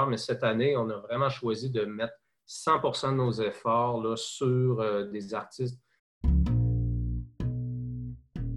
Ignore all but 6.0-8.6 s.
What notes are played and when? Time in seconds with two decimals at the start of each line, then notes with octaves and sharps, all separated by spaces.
6.24 C#2 F3
6.46 A#1
7.40 B1
8.36 D#1